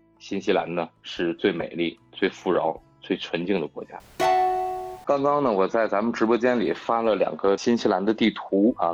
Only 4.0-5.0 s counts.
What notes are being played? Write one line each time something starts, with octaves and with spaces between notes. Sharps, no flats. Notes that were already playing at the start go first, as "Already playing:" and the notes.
F#4 E5 F#5 A5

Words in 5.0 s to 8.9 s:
刚刚呢，我在咱们直播间里发了两个新西兰的地图啊。